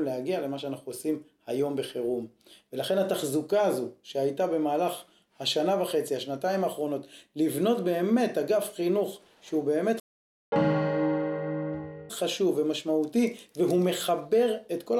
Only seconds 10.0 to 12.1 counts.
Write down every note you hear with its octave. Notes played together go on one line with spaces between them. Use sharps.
D#3 G#3 A#4 C#5 G#5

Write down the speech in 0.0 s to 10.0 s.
להגיע למה שאנחנו עושים היום בחירום. ולכן התחזוקה הזו שהייתה במהלך השנה וחצי, השנתיים האחרונות, לבנות באמת אגף חינוך שהוא באמת